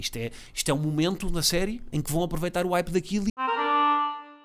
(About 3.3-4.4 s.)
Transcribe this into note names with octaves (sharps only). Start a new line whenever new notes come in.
C4
A#4
D4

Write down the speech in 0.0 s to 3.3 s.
Isto, é, isto é um momento da série em que vão aproveitar o hype daquilo